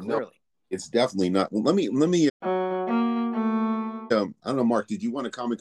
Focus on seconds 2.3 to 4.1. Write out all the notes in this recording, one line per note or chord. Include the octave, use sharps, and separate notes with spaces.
F#3
A#3
A3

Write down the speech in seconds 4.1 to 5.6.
Um, I don't know, Mark. Did you want to comment?